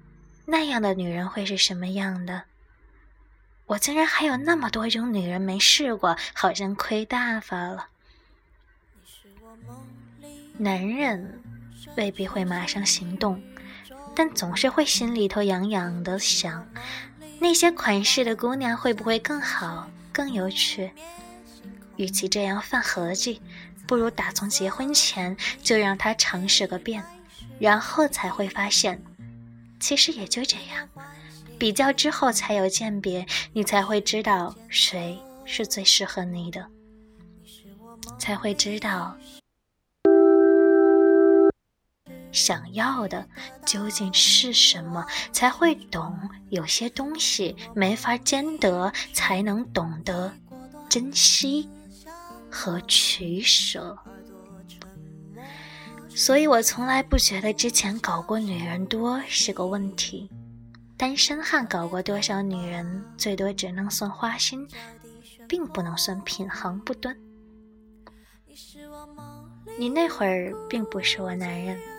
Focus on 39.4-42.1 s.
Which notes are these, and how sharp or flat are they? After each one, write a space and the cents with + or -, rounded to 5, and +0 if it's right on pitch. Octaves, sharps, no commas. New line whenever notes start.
E4 +0 G4 +0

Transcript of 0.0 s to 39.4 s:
那样的女人会是什么样的。我竟然还有那么多种女人没试过，好像亏大发了。男人未必会马上行动，但总是会心里头痒痒的想，那些款式的姑娘会不会更好、更有趣？与其这样犯合计，不如打从结婚前就让她尝试个遍，然后才会发现，其实也就这样。比较之后才有鉴别，你才会知道谁是最适合你的，才会知道